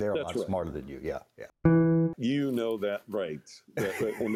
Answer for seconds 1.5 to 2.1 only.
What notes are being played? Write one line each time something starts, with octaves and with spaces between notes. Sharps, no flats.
E3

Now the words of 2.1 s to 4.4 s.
You know that, right? and